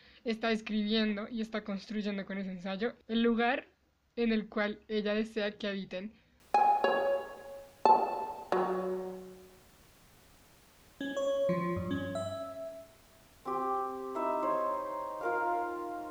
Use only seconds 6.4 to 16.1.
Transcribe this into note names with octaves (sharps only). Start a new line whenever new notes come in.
G#5
C#5
A5
F#3
C#4
C#5
F3
G2
C#4
E5
C4 G4
D#4 E4 E5
D#4 C5 C#5
F4 A#4 F5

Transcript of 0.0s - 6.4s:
está escribiendo y está construyendo con ese ensayo el lugar en el cual ella desea que habiten